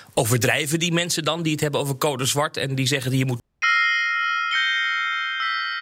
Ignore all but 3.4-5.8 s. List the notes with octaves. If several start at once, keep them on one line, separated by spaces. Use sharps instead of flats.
E6 F6 A#6 C7 D#7
G6 A#6 C#7 G7
E6 B6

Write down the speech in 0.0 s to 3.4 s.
overdrijven die mensen dan die het hebben over code zwart en die zeggen je moet